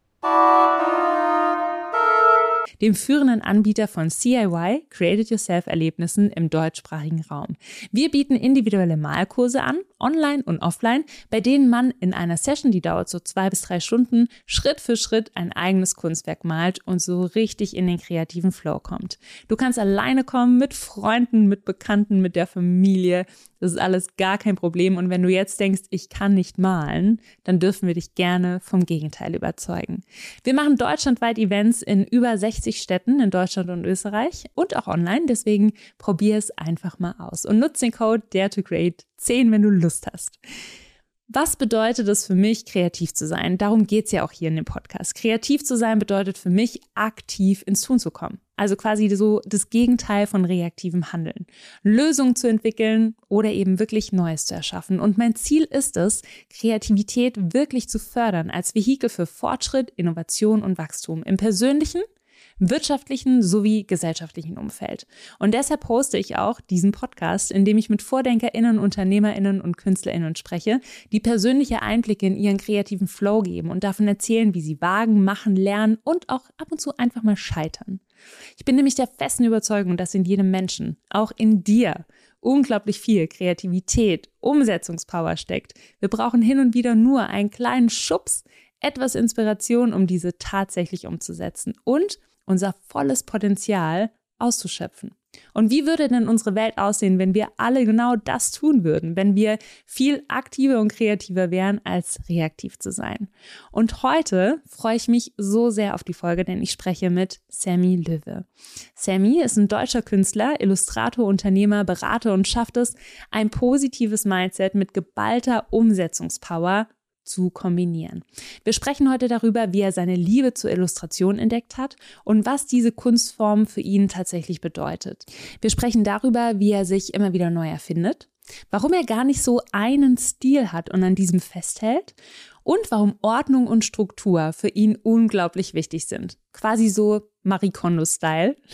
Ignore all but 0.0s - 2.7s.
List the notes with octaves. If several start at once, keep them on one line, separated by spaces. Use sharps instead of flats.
E4 F#4 D5 A5
D#4 F4
A4 A#4 E5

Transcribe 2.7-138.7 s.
dem führenden Anbieter von CIY, Created Yourself Erlebnissen im deutschsprachigen Raum. Wir bieten individuelle Malkurse an, online und offline, bei denen man in einer Session, die dauert so zwei bis drei Stunden, Schritt für Schritt ein eigenes Kunstwerk malt und so richtig in den kreativen Flow kommt. Du kannst alleine kommen, mit Freunden, mit Bekannten, mit der Familie. Das ist alles gar kein Problem. Und wenn du jetzt denkst, ich kann nicht malen, dann dürfen wir dich gerne vom Gegenteil überzeugen. Wir machen deutschlandweit Events in über 60 Städten in Deutschland und Österreich und auch online. Deswegen probier es einfach mal aus und nutze den Code Dare to Create 10, wenn du Lust hast. Was bedeutet es für mich, kreativ zu sein? Darum geht's ja auch hier in dem Podcast. Kreativ zu sein bedeutet für mich, aktiv ins Tun zu kommen. Also quasi so das Gegenteil von reaktivem Handeln. Lösungen zu entwickeln oder eben wirklich Neues zu erschaffen. Und mein Ziel ist es, Kreativität wirklich zu fördern als Vehikel für Fortschritt, Innovation und Wachstum im persönlichen wirtschaftlichen sowie gesellschaftlichen Umfeld. Und deshalb hoste ich auch diesen Podcast, in dem ich mit VordenkerInnen, UnternehmerInnen und KünstlerInnen spreche, die persönliche Einblicke in ihren kreativen Flow geben und davon erzählen, wie sie wagen, machen, lernen und auch ab und zu einfach mal scheitern. Ich bin nämlich der festen Überzeugung, dass in jedem Menschen, auch in dir, unglaublich viel Kreativität, Umsetzungspower steckt. Wir brauchen hin und wieder nur einen kleinen Schubs, etwas Inspiration, um diese tatsächlich umzusetzen und unser volles Potenzial auszuschöpfen. Und wie würde denn unsere Welt aussehen, wenn wir alle genau das tun würden, wenn wir viel aktiver und kreativer wären, als reaktiv zu sein? Und heute freue ich mich so sehr auf die Folge, denn ich spreche mit Sammy Löwe. Sammy ist ein deutscher Künstler, Illustrator, Unternehmer, Berater und schafft es, ein positives Mindset mit geballter Umsetzungspower zu kombinieren. Wir sprechen heute darüber, wie er seine Liebe zur Illustration entdeckt hat und was diese Kunstform für ihn tatsächlich bedeutet. Wir sprechen darüber, wie er sich immer wieder neu erfindet, warum er gar nicht so einen Stil hat und an diesem festhält und warum Ordnung und Struktur für ihn unglaublich wichtig sind. Quasi so Marie Kondo-Style